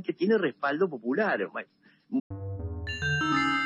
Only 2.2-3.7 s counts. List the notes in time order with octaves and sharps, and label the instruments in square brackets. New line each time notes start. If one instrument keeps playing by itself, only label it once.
[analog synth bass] G2
E2
[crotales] A6 F7
[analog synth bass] D3 [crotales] G6
[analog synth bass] D#4 [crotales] E6
[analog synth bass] C#4 [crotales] D#6 A6 C7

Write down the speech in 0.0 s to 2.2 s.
que tiene respaldo popular. Bueno,